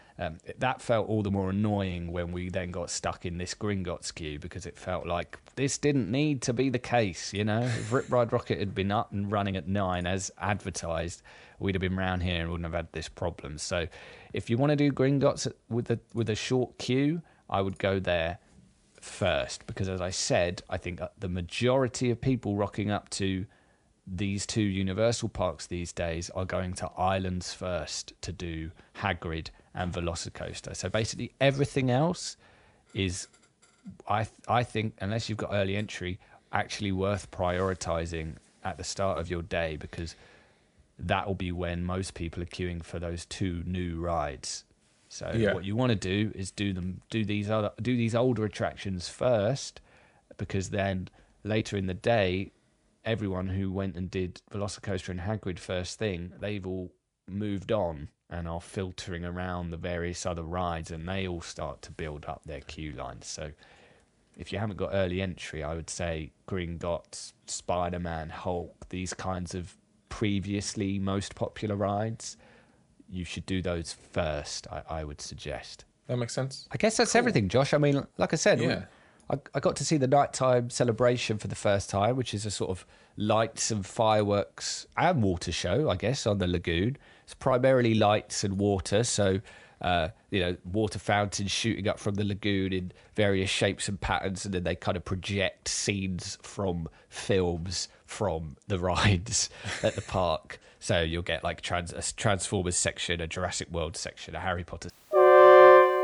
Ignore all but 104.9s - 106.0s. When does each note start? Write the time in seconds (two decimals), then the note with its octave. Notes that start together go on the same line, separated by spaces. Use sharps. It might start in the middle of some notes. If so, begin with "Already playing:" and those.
105.14 F#4 C5 D5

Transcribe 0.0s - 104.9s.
Um, that felt all the more annoying when we then got stuck in this Gringotts queue because it felt like this didn't need to be the case. You know, if Rip Ride Rocket had been up and running at nine as advertised, we'd have been round here and wouldn't have had this problem. So, if you want to do Gringotts with a with a short queue, I would go there first because, as I said, I think the majority of people rocking up to these two Universal parks these days are going to islands first to do Hagrid and Velocicoaster. So basically, everything else is, I I think, unless you've got early entry, actually worth prioritizing at the start of your day because that will be when most people are queuing for those two new rides. So Yeah. what you want to do is do them do these other do these older attractions first because then later in the day everyone who went and did Velocicoaster and Hagrid first thing they've all moved on and are filtering around the various other rides and they all start to build up their queue lines. So if you haven't got early entry, I would say Gringotts, Spider Man, Hulk, these kinds of previously most popular rides, you should do those first, I, I would suggest. That makes sense. I guess that's everything, Josh. I mean, like I said, Yeah. I, I got to see the nighttime celebration for the first time, which is a sort of lights and fireworks and water show, I guess, on the lagoon. It's primarily lights and water, so uh, you know, water fountains shooting up from the lagoon in various shapes and patterns, and then they kind of project scenes from films from the rides at the park. So you'll get like trans- a Transformers section, a Jurassic World section, a Harry Potter